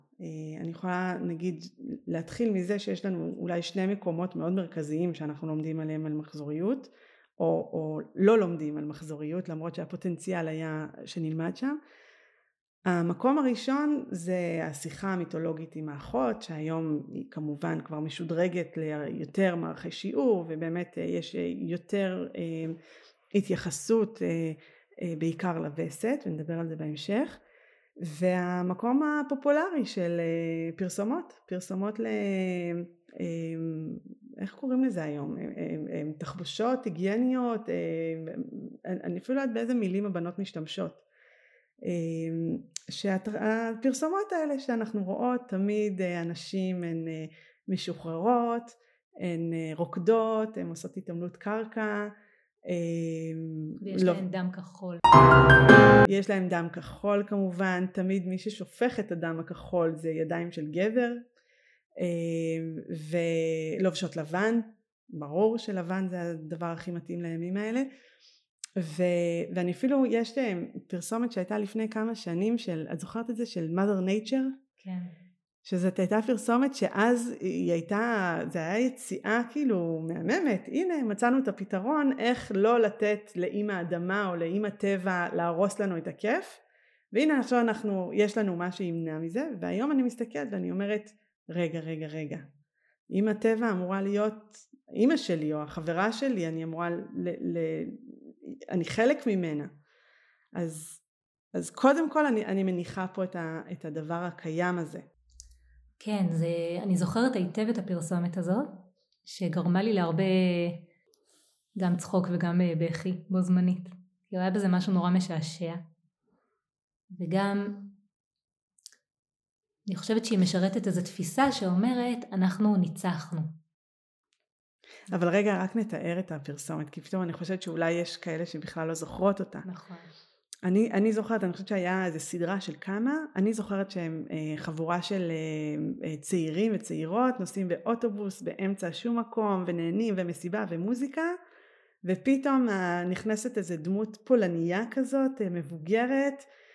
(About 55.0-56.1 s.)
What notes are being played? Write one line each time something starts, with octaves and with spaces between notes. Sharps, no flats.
A#5
C#2 C3 E3 C6
F6
G6
A#2 G#3 C4 G6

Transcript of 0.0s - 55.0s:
אה, אני יכולה נגיד להתחיל מזה שיש לנו אולי שני מקומות מאוד מרכזיים שאנחנו לומדים עליהם על מחזוריות או, או לא לומדים על מחזוריות למרות שהפוטנציאל היה שנלמד שם. המקום הראשון זה השיחה המיתולוגית עם האחות שהיום היא כמובן כבר משודרגת ליותר מערכי שיעור ובאמת אה, יש אה, יותר אה, התייחסות בעיקר לווסת ונדבר על זה בהמשך והמקום הפופולרי של פרסומות פרסומות ל... איך קוראים לזה היום? תחבושות היגייניות אני אפילו לא יודעת באיזה מילים הבנות משתמשות שהפרסומות האלה שאנחנו רואות תמיד אה, הנשים הן אה, משוחררות, הן אה, רוקדות, הן עושות התעמלות קרקע. אמ, יש לא, להן דם כחול.